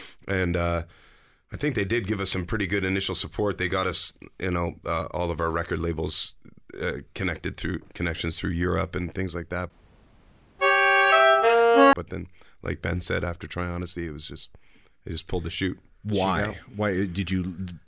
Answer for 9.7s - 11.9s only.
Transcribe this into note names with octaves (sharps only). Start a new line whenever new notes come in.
G4 C#5
E5
A#3
C#4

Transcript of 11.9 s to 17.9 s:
But then, like Ben said, after Try Honesty, it was just they just pulled the chute. Why? Why did you?